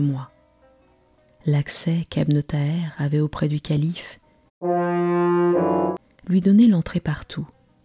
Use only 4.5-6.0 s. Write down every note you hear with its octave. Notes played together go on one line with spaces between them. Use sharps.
F3
F#2 D3 E3 F3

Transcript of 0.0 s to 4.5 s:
moi. L'accès qu'Ebn Taher avait auprès du calife